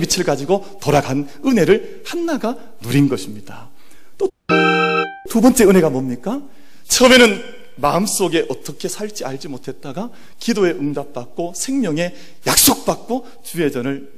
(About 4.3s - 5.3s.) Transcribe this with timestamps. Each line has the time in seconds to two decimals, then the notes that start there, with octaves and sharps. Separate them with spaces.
4.49 F3 D#4 G4 A#4 G5 E6